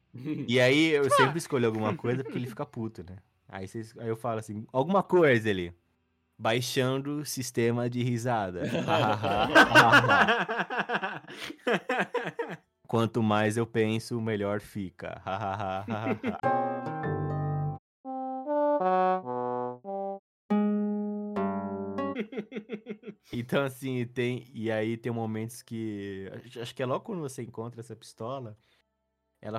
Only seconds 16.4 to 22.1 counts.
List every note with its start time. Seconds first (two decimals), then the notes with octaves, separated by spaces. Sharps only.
16.43 B2 B3 C4 F4 G#4 C#5 D#5
16.86 D#3 G5
17.03 G1 D3 G4 A6
17.30 D#5
18.05 C4
18.46 D4
18.80 F#3
19.25 B2
19.85 G3
20.50 G#3
21.36 G2
21.98 C#4